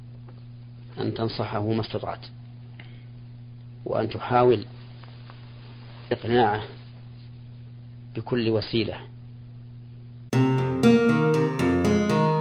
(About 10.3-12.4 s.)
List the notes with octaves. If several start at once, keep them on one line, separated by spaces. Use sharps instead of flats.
C3
F2
A#3
D#3
C3
F2
G#3
D#3